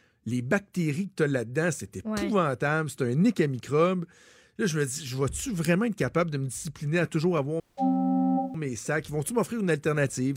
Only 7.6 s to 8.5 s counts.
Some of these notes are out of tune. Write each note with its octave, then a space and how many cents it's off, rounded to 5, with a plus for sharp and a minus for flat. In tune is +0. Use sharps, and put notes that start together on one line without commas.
F#3 +0 C4 +0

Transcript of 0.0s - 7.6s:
Les bactéries que tu as là-dedans, c'est Ouais. épouvantable. C'est un nick à microbes. Là, je me dis, je vais-tu vraiment être capable de me discipliner à toujours avoir